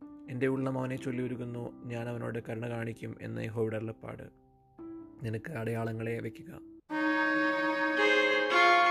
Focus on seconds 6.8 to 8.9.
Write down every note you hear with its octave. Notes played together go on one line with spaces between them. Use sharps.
D#4 C#5
G#4 C5
F4 C#6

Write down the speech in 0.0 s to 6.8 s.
എന്റെ ഉള്ളം അവനെ ചൊല്ലി ഒരുങ്ങുന്നു ഞാൻ അവനോട് കരുണ കാണിക്കും എന്ന് യഹോയുടെ അള്ളപ്പാട് നിനക്ക് അടയാളങ്ങളെ വയ്ക്കുക